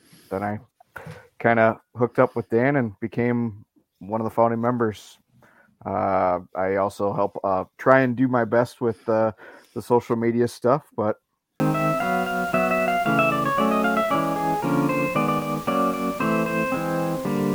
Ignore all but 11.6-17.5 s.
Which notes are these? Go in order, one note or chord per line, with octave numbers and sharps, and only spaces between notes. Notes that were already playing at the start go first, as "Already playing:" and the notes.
Already playing: D#3 G#3 C4
E5
F#3 B3 F5
F5
F#3 B3 E5
E5
F5
C#3 E3 A3 F5
E5
D5
C#5
F#3 A3 C#4 D5
D#5
F5
E5
E3 G#3 C#4 D5
G#4
D3 F3 A#3 C#4 A#4
C5
D#3 G#3 B3 D5
D5
D5
F#3 A#3 C#4 D5
D5
E3 A3 C4 C5
C5
E3 G#3 C4
D3 G3 A#3